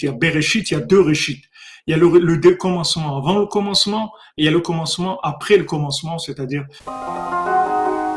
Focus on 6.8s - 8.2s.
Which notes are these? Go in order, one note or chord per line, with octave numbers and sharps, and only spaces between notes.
C4 D#5
F5
F3
D#5
C4
F4
G#3 F#4
D#4 G#4
D#4 F#4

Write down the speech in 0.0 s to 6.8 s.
Il y a Bereshit, il y a deux réchites. Il y a le, le commencement avant le commencement et il y a le commencement après le commencement, c'est-à-dire